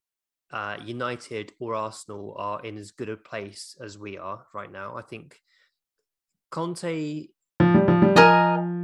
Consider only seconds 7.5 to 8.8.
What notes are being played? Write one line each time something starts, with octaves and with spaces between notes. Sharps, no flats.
F3
G3
F3
G3
F3 A#4 D#5 G#5